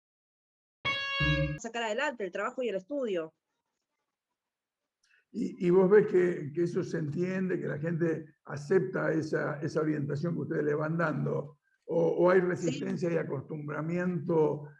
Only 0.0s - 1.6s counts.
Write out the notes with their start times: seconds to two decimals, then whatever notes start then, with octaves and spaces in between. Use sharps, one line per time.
0.86 C#5
1.20 C2 D3 D#3